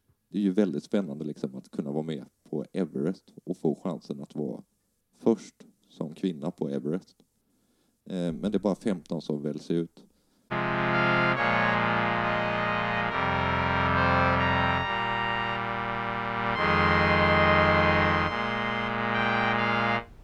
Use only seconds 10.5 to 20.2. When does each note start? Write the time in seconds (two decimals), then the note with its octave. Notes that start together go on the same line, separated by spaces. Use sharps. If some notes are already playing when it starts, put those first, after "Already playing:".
Already playing: C3 F3 G#3
10.93 F5
11.35 A#2 F3 G#3 C#5
12.22 D#5
13.08 F2 C3 G3 A#4
13.95 C5
14.39 A#5
14.81 G3
14.86 A#2
16.54 F2 D#3 G#3 C6
18.27 A#2 G#3
19.13 G5
19.57 F5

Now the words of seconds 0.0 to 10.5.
Det är ju väldigt spännande liksom att kunna vara med på Everest och få chansen att vara först som kvinna på Everest. Eh, Men det är bara 15 som väljs ut.